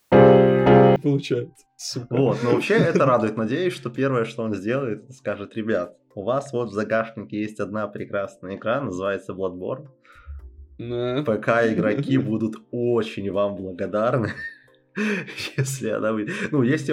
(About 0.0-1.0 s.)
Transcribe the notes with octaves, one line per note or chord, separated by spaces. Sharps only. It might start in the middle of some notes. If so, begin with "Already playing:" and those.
C3 G3 C4 F4 G#4
C3 G3 C4 F4 G#4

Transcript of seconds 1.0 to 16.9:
получается. Вот, но вообще это радует. Надеюсь, что первое, что он сделает, скажет, ребят, у вас вот в загашнике есть одна прекрасная игра, называется Bloodborne. ПК игроки будут очень вам благодарны, если она выйдет. Ну, если